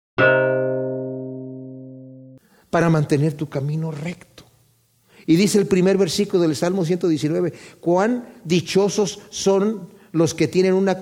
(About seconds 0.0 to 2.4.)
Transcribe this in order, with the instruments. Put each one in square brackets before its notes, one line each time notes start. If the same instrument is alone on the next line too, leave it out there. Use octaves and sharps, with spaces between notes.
[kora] C3 D#4 A#4 E5